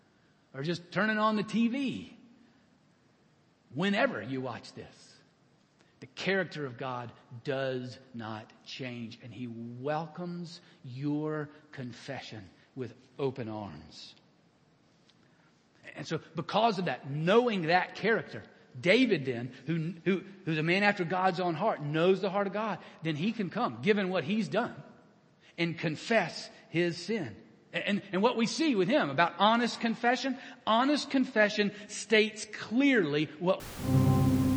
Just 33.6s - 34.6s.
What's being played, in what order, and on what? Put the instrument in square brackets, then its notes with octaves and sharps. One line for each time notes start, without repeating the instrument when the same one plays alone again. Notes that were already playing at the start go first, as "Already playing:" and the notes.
[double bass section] G1 C#2 C3 C4